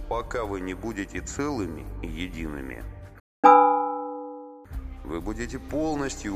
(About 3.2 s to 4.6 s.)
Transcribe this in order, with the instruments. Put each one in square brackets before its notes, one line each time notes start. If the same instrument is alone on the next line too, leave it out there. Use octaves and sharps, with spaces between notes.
[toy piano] D4 B4 G#5 B5 D#6 E6